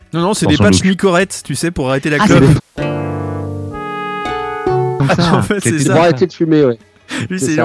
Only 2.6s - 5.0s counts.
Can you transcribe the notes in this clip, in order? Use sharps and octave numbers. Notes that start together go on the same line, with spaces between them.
G2 D3 E3 F3 A#3
F#3 G#4
B1 A4 F#5
C3 E3 F#4 A4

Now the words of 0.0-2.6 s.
Non, non, c'est des patchs. Nicorette, tu sais, pour arrêter la Ah, clope.